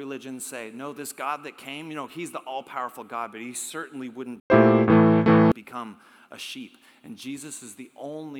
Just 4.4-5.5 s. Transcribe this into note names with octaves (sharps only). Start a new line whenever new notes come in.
A#2 A3 E4 G4 C5
A2 E3 A3
A2 E3 A3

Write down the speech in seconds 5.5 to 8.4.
become a sheep. And Jesus is the only